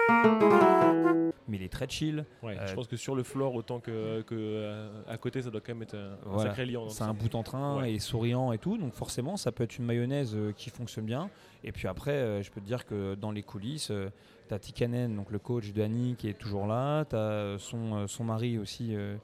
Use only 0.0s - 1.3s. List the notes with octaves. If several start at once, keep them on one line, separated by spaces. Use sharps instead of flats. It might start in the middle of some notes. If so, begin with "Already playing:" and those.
Already playing: A#4
A#3
A3
G#3 E4
G3 F4
F#3 E4
E3
F4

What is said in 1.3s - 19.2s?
mais il est très chill. je euh, pense que sur le floor autant que, que euh, à côté ça doit quand même être un sacré liant. C'est un bout en train et souriant et tout, donc forcément ça peut être une mayonnaise qui fonctionne bien. Et puis après, je peux te dire que dans les coulisses, tu as Tikanen, donc le coach de Annie qui est toujours là, tu as son, son mari aussi